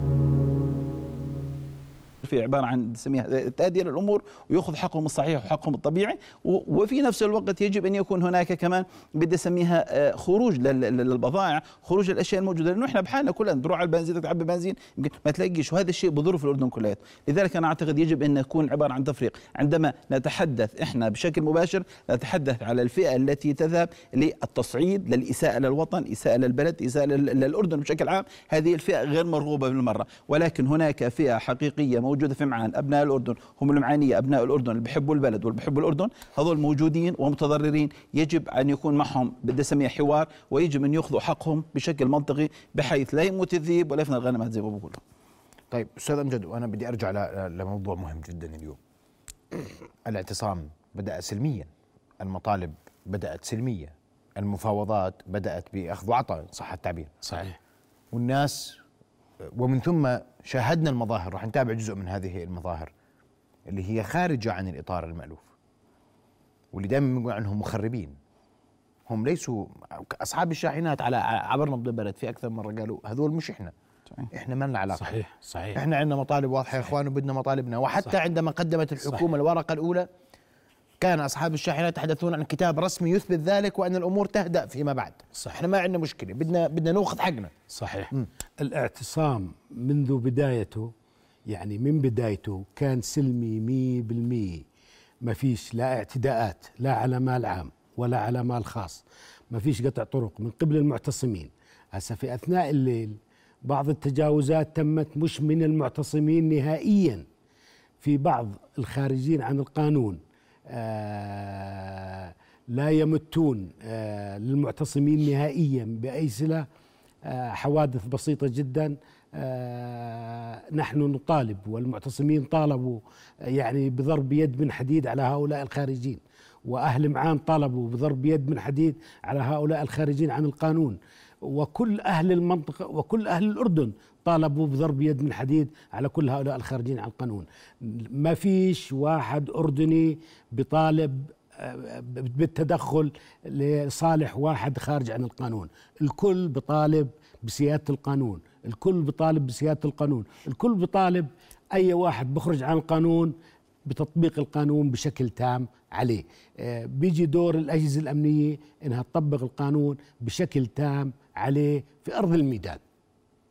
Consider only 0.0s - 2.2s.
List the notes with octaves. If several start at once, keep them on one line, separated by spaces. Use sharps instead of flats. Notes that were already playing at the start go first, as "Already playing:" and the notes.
Already playing: D#2 C#3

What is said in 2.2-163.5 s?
في عبارة عن نسميها تاديه للامور ويأخذ حقهم الصحيح وحقهم الطبيعي. وفي نفس الوقت يجب أن يكون هناك كمان بدي أسميها آه، خروج للبضائع خروج الأشياء الموجودة. لأنه إحنا بحالنا كلنا تروح على البنزين تعبي بنزين يمكن ما تلاقيش. وهذا الشيء بضر في الأردن كلياته لذلك أنا أعتقد يجب أن يكون عبارة عن تفريق. عندما نتحدث إحنا بشكل مباشر نتحدث على الفئة التي تذهب للتصعيد للإساءة للوطن إساءة للبلد إساءة للأردن بشكل عام هذه الفئة غير مرغوبة بالمرة. ولكن هناك فئة حقيقية موجودة في معان أبناء الأردن هم المعانية أبناء الأردن اللي بيحبوا البلد واللي بيحبوا الأردن. هذول موجودين ومتضررين. يجب أن يكون معهم بدي أسميه حوار ويجب أن يأخذوا حقهم بشكل منطقي بحيث لا يموت الذيب ولا يفنى الغنم زي ما بقولوا. طيب أستاذ أمجد وأنا بدي أرجع لموضوع مهم جدا اليوم. الاعتصام بدأ سلميا. المطالب بدأت سلمية المفاوضات بدأت بأخذ وعطاء صح التعبير. صحيح. والناس ومن ثم شاهدنا المظاهر راح نتابع جزء من هذه المظاهر اللي هي خارجة عن الإطار المألوف. واللي دائما بنقول عنهم مخربين. هم ليسوا أصحاب الشاحنات على عبر نبض البلد. في أكثر مره قالوا هذول مش إحنا. صحيح. إحنا ما لنا علاقة. صحيح صحيح. إحنا عندنا مطالب واضحة يا إخوان وبدنا مطالبنا. وحتى صحيح. عندما قدمت الحكومة صحيح. الورقة الأولى كان أصحاب الشاحنات يتحدثون عن كتاب رسمي يثبت ذلك وأن الأمور تهدأ فيما بعد. صحيح. إحنا ما عندنا مشكلة. بدنا بدنا نأخذ حقنا. صحيح. م. الاعتصام منذ بدايته يعني من بدايته كان سلمي مية بالمية. ما فيش لا اعتداءات لا على مال عام ولا على مال خاص. ما فيش قطع طرق من قبل المعتصمين. هسه في أثناء الليل بعض التجاوزات تمت مش من المعتصمين نهائيا. في بعض الخارجين عن القانون. لا يمتون آه للمعتصمين نهائيا بأي صلة آه حوادث بسيطة جدا. آه نحن نطالب والمعتصمين طالبوا يعني بضرب يد من حديد على هؤلاء الخارجين. وأهل معان طالبوا بضرب يد من حديد على هؤلاء الخارجين عن القانون. وكل أهل المنطقة وكل أهل الأردن طالبوا بضرب يد من حديد على كل هؤلاء الخارجين عن القانون. ما فيش واحد أردني بطالب آه، بالتدخل لصالح واحد خارج عن القانون. الكل بطالب بسيادة القانون. الكل بطالب بسيادة القانون. الكل بطالب أي واحد بخرج عن القانون بتطبيق القانون بشكل تام عليه. آه، بيجي دور الأجهزة الأمنية إنها تطبق القانون بشكل تام عليه في أرض الميدان.